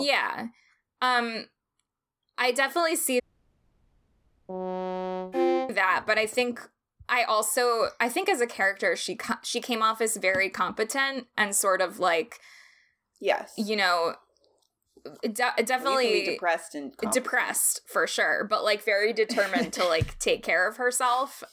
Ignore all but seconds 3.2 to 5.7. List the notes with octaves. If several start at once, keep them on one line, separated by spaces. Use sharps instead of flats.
F#3
C4 F4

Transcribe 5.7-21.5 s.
that, but I think I also I think as a character she she came off as very competent and sort of like, Yes. you know, de- definitely depressed and competent. depressed for sure, but like very determined to like take care of herself